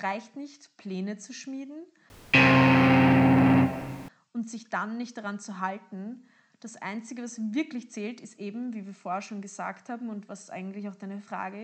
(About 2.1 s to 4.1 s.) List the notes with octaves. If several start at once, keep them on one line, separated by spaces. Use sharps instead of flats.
F#2 C3